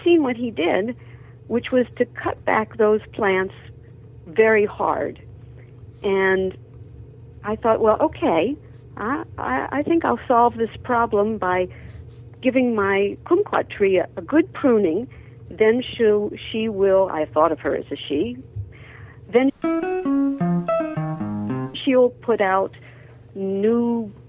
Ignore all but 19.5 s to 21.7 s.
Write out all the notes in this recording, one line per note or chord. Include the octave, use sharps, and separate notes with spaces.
E4
F#4
C#4
F3
E5
D#4
D#3
G#2
C3